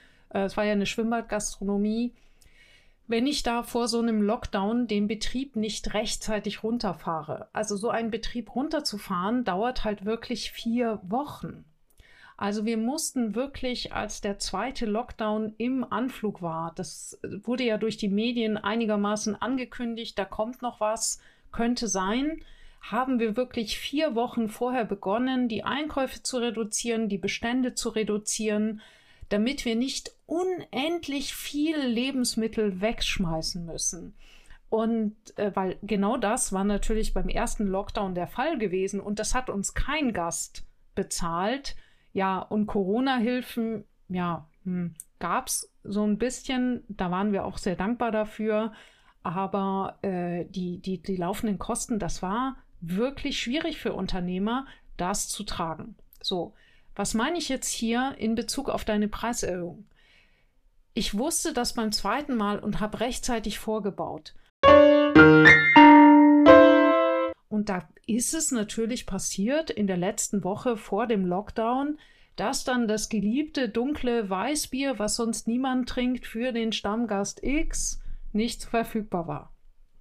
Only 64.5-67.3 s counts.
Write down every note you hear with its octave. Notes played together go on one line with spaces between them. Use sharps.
D4 C#5
D#3 F6
A6 A#6 C7
D4 A#5
E4 C5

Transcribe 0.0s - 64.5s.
äh, es war ja eine Schwimmbadgastronomie, wenn ich da vor so einem Lockdown den Betrieb nicht rechtzeitig runterfahre. Also so einen Betrieb runterzufahren dauert halt wirklich vier Wochen. Also wir mussten wirklich, als der zweite Lockdown im Anflug war, das wurde ja durch die Medien einigermaßen angekündigt, da kommt noch was, könnte sein, haben wir wirklich vier Wochen vorher begonnen, die Einkäufe zu reduzieren, die Bestände zu reduzieren, damit wir nicht unendlich viel Lebensmittel wegschmeißen müssen. Und äh, weil genau das war natürlich beim ersten Lockdown der Fall gewesen und das hat uns kein Gast bezahlt. Ja, und Corona-Hilfen, ja, hm, gab's so ein bisschen. Da waren wir auch sehr dankbar dafür. Aber äh, die, die, die laufenden Kosten, das war wirklich schwierig für Unternehmer, das zu tragen. So, was meine ich jetzt hier in Bezug auf deine Preiserhöhung? Ich wusste das beim zweiten Mal und habe rechtzeitig vorgebaut.